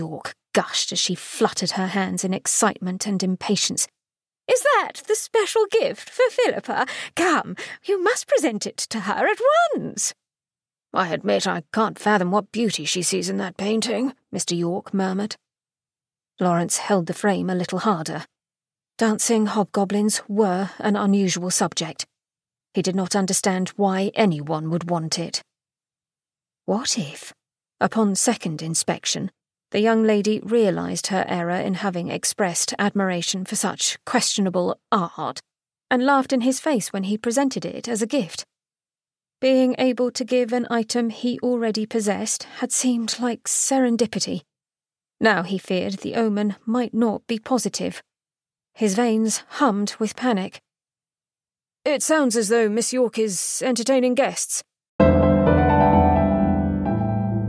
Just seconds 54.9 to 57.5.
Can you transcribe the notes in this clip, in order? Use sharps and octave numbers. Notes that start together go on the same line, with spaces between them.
E2 D3 G3 C5 E5
C5 E5
E2 D3 G3 B4 D5
D5 F#5
F#5 A5
E5 G5
E2 D3 G3 F#5 A5
E5 G5
E2 D3 G3
A2 G3 E5 G5
A2